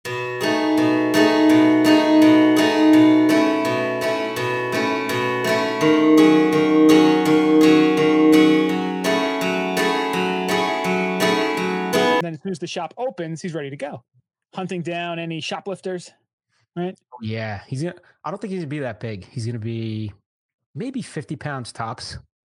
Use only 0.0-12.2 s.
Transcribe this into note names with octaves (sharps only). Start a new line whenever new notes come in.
B2
A3 D#4 G#4
B2
A3 D#4 G#4
B2
A3 D#4 G#4
B2
A3 D#4 G#4
B2
A3 C#4 E4
B2
A3 C#4 E4
B2
A3 C#4 E4
B2
A3 C#4 E4
D#3
F#3 C#4 G#4
D#3
F#3 C#4 G#4
D#3
F#3 C#4 G#4
D#3
F#3 C#4 G#4
F#3
A3 C#4 E4 G#4
F#3
A3 C#4 E4 G#4
F#3
A3 C#4 E4 G#4
F#3
A3 C#4 E4 G#4
F#3
B3 E4 G#4